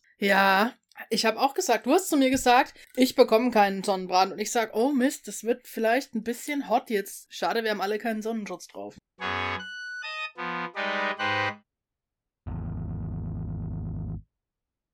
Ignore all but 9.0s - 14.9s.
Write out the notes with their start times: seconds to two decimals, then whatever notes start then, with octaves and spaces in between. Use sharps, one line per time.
9.20 F#2 B3 G#4 C#5
9.59 F#6
10.03 D#5 A5 D#6
10.37 F3 B3
10.76 G3 G#3 D#4 B4 D5
11.19 G#2 D#4 G4 B4 C5 F#6
12.47 G#1 E2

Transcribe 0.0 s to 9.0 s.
Ja, ich habe auch gesagt, du hast zu mir gesagt, ich bekomme keinen Sonnenbrand. Und ich sag, oh Mist, das wird vielleicht ein bisschen hot jetzt. Schade, wir haben alle keinen Sonnenschutz drauf.